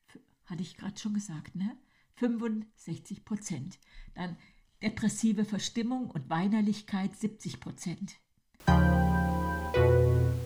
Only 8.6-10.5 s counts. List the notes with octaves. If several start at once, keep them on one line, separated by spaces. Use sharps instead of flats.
D#2 C#3 F3 G5 B5 G6
F2 B2 F#4 B4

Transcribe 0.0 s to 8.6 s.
hatte ich gerade schon gesagt, ne? 65 Prozent. Dann depressive Verstimmung und Weinerlichkeit 70 Prozent.